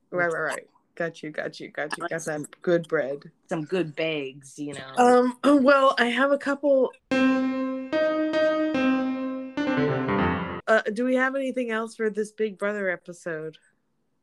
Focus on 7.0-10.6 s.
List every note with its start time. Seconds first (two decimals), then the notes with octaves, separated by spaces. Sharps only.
7.11 C4
7.93 D#4
8.33 D#4
8.74 C4
9.57 D4
9.67 C4
9.77 D3
9.88 C3
10.08 G2
10.18 F2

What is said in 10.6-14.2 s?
Uh, do we have anything else for this Big Brother episode?